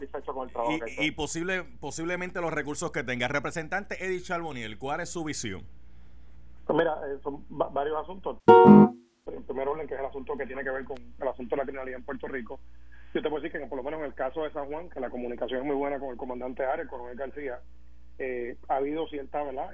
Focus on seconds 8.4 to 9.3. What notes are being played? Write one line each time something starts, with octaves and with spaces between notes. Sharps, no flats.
F#4 A#4
E2 D#3 G#3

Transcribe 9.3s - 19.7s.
En primer orden, que es el asunto que tiene que ver con el asunto de la criminalidad en Puerto Rico yo te puedo decir que por lo menos en el caso de San Juan, que la comunicación es muy buena con el comandante Ares, el coronel García, eh, ha habido cierta ¿verdad?